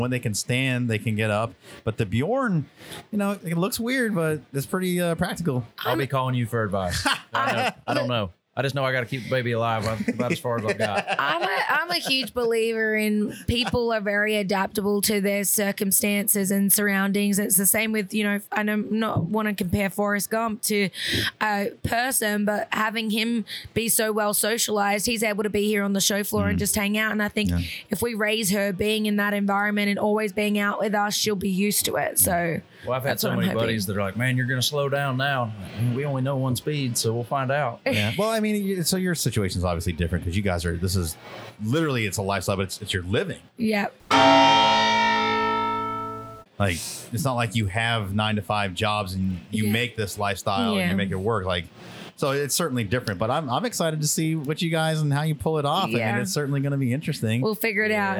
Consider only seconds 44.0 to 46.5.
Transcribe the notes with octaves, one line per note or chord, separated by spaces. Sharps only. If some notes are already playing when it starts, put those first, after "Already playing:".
A2 C#4 A4 G5 A#5